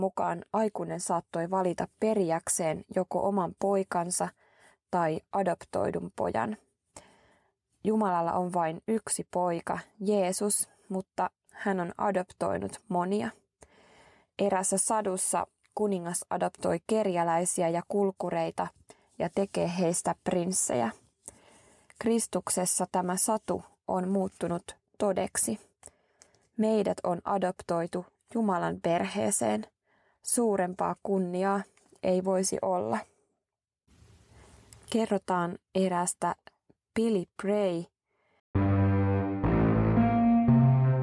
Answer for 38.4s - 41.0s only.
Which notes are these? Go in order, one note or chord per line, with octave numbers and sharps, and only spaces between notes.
G2
A1
A1
A#3
C3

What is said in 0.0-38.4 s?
mukaan aikuinen saattoi valita periäkseen joko oman poikansa tai adoptoidun pojan– Jumalalla on vain yksi poika, Jeesus, mutta hän on adoptoinut monia. Erässä sadussa kuningas adoptoi kerjäläisiä ja kulkureita ja tekee heistä prinssejä. Kristuksessa tämä satu on muuttunut todeksi. Meidät on adoptoitu Jumalan perheeseen. Suurempaa kunniaa ei voisi olla. Kerrotaan erästä Billy Bray